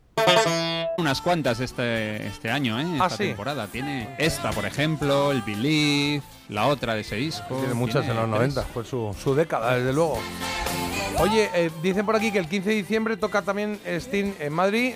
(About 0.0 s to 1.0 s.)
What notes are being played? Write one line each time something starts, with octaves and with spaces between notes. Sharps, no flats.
A3
F3
A3
E3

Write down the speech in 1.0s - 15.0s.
unas cuantas este, este año, ¿eh? Ah, Esta sí. temporada. Tiene esta, por ejemplo, el Believe, la otra de ese disco. Tiene muchas en los tres. 90, fue su, su década, desde luego. Oye, eh, dicen por aquí que el 15 de diciembre toca también Sting en Madrid,